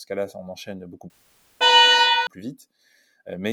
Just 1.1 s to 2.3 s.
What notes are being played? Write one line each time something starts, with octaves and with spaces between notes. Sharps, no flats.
B4 A#5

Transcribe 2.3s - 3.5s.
plus vite. mais